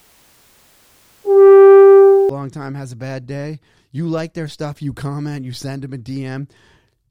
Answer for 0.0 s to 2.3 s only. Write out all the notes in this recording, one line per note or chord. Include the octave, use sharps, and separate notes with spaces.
G4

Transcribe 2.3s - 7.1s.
long time has a bad day. You like their stuff, you comment, you send them a DM.